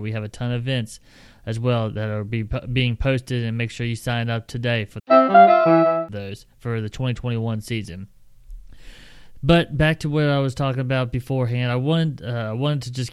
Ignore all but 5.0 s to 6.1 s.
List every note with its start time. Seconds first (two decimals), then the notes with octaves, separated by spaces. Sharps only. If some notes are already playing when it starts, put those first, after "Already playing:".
5.09 C4 E5
5.28 G3
5.34 F5
5.47 F4 E5
5.65 E3
5.84 E3